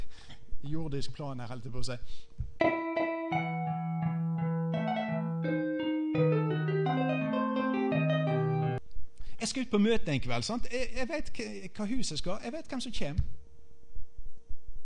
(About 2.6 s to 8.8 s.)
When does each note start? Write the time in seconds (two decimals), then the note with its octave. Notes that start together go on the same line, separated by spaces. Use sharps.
2.61 E4 E5
2.97 E4 E5
3.31 E3 F#5
3.67 E3
4.02 E3
4.38 E3
4.74 A3 E5
4.88 F#5
4.96 E5
5.09 E3
5.44 D#4 C5
5.80 D#4
6.15 D#3 B4
6.32 A4
6.50 D#3 F#4
6.68 G4
6.86 C4 F#5
6.97 C5
7.09 D#5
7.21 A3
7.33 C5
7.56 C4 C5
7.74 G4
7.92 D#3 D#5
8.10 D#5
8.27 B2 G4
8.62 B2